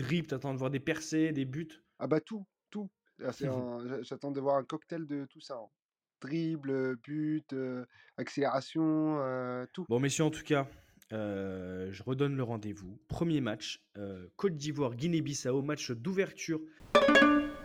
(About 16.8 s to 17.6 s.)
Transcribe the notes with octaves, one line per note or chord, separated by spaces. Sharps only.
D5
C#5
D4
C#5
D4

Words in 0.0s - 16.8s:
dribbles, t'attends de voir des percées, des buts? Ah bah tout, tout. Ah, j'attends de voir un cocktail de tout ça. Hein. Dribble, but, accélération, tout. Bon, messieurs, en tout cas, euh, je redonne le rendez-vous. Premier match, euh, Côte d'Ivoire, Guinée-Bissau, match d'ouverture